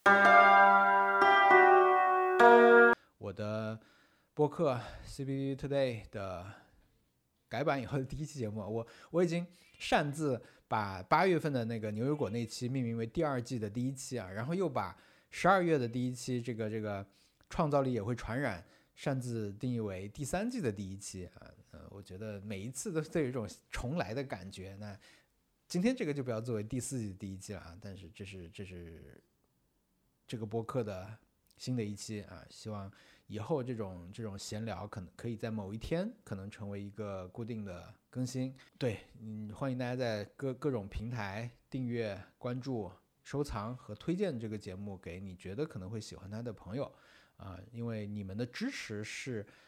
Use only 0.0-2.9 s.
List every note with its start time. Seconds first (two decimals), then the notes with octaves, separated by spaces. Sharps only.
0.06 G3
0.25 F5
1.21 G4
1.50 F#4
2.39 A#3